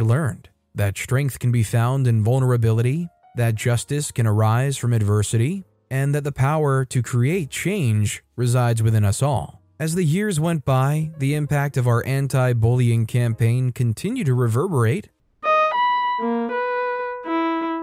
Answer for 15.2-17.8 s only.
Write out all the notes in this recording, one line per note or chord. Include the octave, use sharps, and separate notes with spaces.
D#5
B5
A#3
B4
E4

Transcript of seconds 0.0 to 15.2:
learned that strength can be found in vulnerability, that justice can arise from adversity, and that the power to create change resides within us all. As the years went by, the impact of our anti bullying campaign continued to reverberate